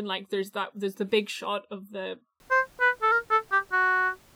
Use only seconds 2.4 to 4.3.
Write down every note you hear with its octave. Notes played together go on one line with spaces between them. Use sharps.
C5
B4
A4
A#4
A4
G4
F#4